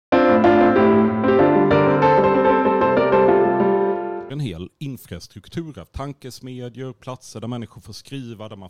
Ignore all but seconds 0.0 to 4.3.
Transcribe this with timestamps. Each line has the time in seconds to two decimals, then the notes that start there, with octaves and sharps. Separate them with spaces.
0.12 C4 D4 F4
0.28 A2
0.44 A2 D4 F4
0.60 C4
0.76 A2 E4 G4
0.92 A2
1.08 A2
1.24 C4 G4
1.39 D3 D4 F4
1.55 G3
1.71 D3 A#4 D5
1.86 C4
2.02 C4 A4 C5
2.18 G3
2.24 A4 C5
2.34 C4
2.45 C4 A4 C5
2.65 G3 A4 C5
2.81 C3 A4 C5
2.97 C3 A#4 D5
3.12 G3 A4 C5
3.28 C3 F4 A4
3.44 G3
3.60 G3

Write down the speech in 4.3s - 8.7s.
en hel infrastruktur av tankesmedjor, platser där människor får skriva, där man